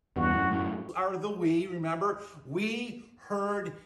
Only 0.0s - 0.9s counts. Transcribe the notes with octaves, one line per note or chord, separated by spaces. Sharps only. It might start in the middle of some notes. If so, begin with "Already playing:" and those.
E2 G2 F#4
F#2 A2
F#2 A2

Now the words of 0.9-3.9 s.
are the we, remember, we heard